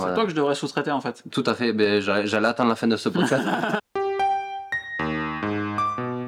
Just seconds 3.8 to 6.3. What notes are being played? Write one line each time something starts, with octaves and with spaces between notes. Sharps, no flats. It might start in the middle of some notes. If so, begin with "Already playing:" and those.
G4
G5
A#6
D#2
G#2
D6
B2